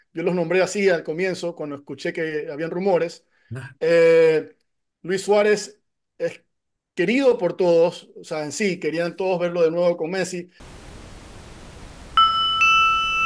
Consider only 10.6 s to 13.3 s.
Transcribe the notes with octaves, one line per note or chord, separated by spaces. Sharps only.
E6
E7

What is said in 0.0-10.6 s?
Yo los nombré así al comienzo, cuando escuché que habían rumores. Ah. Eh, Luis Suárez es querido por todos, o sea, en sí, querían todos verlo de nuevo con Messi.